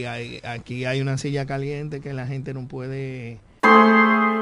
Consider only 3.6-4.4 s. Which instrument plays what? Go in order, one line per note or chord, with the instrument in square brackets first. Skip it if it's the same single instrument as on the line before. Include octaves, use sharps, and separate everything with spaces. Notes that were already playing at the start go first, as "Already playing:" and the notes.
[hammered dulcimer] A3 G#4 C5 C6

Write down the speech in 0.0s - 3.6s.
hay, aquí hay una silla caliente que la gente no puede